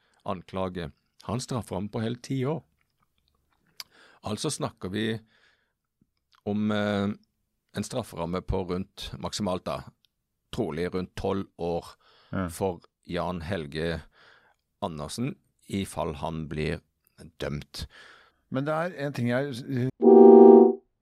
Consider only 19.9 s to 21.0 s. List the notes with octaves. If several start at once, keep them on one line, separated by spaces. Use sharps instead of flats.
A#3 B3 E4 F#4 G4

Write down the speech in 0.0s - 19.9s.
anklage har en strafferamme på hele ti år. Altså snakker vi om eh, en strafferamme på rundt maksimalt da, trolig rundt tolv år ja. for Jan Helge Andersen i fall han blir dømt. Men det er en ting jeg,